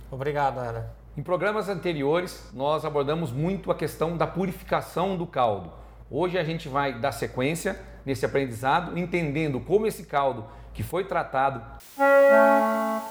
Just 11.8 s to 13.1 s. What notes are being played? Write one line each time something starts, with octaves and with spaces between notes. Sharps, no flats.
C#4
A3